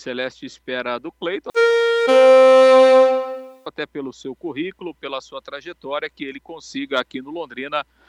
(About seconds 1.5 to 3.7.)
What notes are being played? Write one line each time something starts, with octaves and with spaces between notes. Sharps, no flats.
A#4
C4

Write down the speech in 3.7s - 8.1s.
até pelo seu currículo, pela sua trajetória, que ele consiga aqui no Londrina